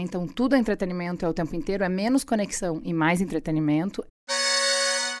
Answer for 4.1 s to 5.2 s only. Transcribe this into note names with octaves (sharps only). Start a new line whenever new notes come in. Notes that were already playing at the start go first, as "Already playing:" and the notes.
B3 C#5 F#5 A#5